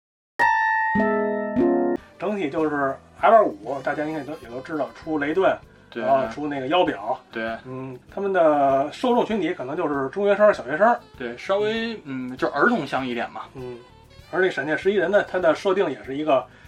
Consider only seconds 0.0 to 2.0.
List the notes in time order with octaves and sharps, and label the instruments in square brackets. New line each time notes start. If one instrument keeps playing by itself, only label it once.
[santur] A5 A#5
[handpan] G#3 B3 E5
B3 C#4 F4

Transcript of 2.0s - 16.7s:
整体就是 L 五，大家应该都也都知道，出雷顿，对然后出那个腰表，对嗯，他们的受众群体可能就是中学生、小学生，对，稍微嗯，就儿童向一点嘛。嗯，而那闪电十一人呢，它的设定也是一个